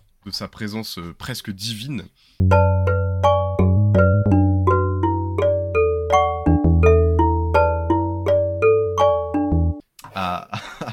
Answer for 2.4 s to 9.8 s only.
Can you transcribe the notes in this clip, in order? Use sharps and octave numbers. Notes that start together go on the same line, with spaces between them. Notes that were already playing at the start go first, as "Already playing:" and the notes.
Already playing: F#2
B4 D5 A5
B4
D5 G#5 C#6
F#2 G#4
G#2
F#2 B4 D5
G#2
G#2
F#2 D4
F#4 B4
E4
G#4 D5
E2 A4
D5 F#5 C#6
E2 D4
E2
A4 E5
E4
G#4 B4 D5 A5
F#2 E4
G#4 D5
G#2 A4
F#2
D5 G#5 C#6
E2
F#2 D4
E2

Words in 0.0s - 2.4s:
de sa présence presque divine